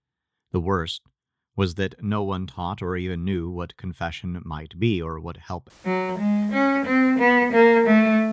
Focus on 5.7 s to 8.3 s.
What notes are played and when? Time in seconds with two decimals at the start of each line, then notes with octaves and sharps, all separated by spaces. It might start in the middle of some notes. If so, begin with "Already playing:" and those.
5.85 F#3
6.19 G#3
6.52 C#4
6.85 C4
7.19 B3
7.53 A#3
7.87 A3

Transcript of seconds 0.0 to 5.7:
The worst was that no one taught or even knew what confession might be or what help